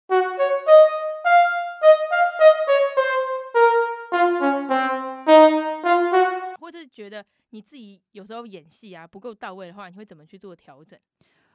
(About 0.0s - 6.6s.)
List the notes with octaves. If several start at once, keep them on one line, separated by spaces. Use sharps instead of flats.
F#4
C#5
D#5
F5
D#5
F5
D#5
C#5
C5
A#4
F4
C#4
C4
D#4
F4
F#4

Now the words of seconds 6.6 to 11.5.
或者是觉得你自己有时候演戏啊不够到位的话，你会怎么去做调整？